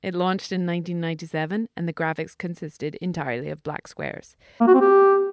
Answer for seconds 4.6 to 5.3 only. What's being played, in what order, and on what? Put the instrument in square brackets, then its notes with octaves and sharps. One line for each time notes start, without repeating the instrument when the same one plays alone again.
[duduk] A#3
F#4
C4
G4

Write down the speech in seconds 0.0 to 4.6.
It launched in 1997 and the graphics consisted entirely of black squares.